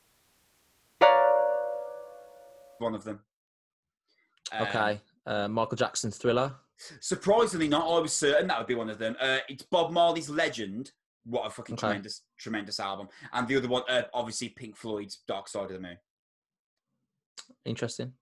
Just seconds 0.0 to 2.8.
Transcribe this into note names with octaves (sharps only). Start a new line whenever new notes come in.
B4 C#5 D5 F5 A#5 F#6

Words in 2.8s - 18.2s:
one of them. Um, Okay. Uh, Michael Jackson's Thriller. Surprisingly not. I was certain that would be one of them. Uh, it's Bob Marley's Legend. What a fucking Okay. tremendous, tremendous album. And the other one, uh, obviously, Pink Floyd's Dark Side of the Moon. Interesting.